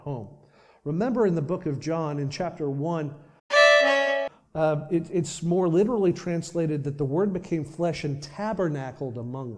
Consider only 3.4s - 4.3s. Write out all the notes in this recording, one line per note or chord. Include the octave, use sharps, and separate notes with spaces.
D5 E5
C#4 C#5